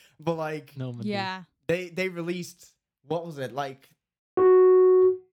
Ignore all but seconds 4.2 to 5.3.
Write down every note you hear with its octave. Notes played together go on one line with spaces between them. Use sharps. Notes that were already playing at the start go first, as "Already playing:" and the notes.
F#4